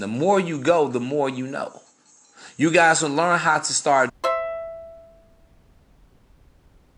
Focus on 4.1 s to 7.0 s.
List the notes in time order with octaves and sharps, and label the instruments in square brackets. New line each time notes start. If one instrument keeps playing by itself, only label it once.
[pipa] C5 E5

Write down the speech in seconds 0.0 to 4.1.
the more you go, the more you know. You guys will learn how to start